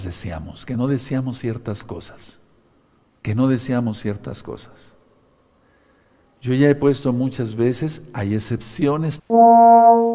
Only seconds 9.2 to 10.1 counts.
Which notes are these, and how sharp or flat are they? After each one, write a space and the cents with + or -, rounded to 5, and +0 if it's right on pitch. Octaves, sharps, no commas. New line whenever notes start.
A#3 -10